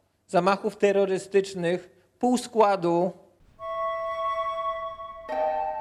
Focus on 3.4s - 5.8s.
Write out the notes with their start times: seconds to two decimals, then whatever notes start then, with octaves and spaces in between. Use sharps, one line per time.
3.60 E5 C#6
5.29 D#5 G5 A5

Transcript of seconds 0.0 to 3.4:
zamachów terrorystycznych pół składu